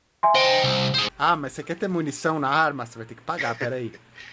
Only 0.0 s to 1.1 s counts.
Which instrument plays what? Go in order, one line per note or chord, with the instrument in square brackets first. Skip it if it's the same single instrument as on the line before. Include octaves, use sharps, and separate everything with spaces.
[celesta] E5 G#5 C6
[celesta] C5 [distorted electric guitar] D#5 G5
[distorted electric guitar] C2
G#4 C5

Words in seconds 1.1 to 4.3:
Ah, mas você quer ter munição na arma? Você vai ter que pagar, peraí.